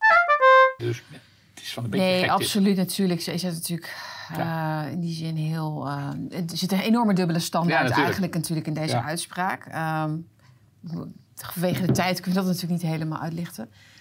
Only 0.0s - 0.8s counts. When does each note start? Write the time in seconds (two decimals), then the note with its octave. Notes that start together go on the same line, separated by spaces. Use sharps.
0.03 A5
0.10 E5
0.16 F5
0.29 D5
0.41 C5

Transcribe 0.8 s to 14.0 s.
Dus is van een beetje Nee, dit. absoluut natuurlijk. Ze is het natuurlijk eh, in die zin heel... eh, er zit een enorme dubbele standaard Ja, natuurlijk. eigenlijk natuurlijk in deze Ja. uitspraak. Vanwege de tijd kunnen we dat natuurlijk niet helemaal uitlichten.